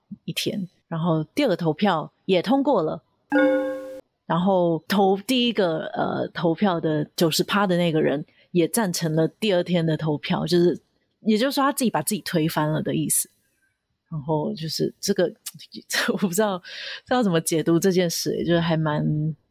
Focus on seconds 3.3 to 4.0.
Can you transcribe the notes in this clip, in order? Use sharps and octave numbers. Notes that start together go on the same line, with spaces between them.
D4 G4 C5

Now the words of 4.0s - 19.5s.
然后投第一个呃投票的九十趴的那个人也赞成了第二天的投票，就是。也就是说，他自己把自己推翻了的意思。然后就是这个，我不知道知道怎么解读这件事，就是还蛮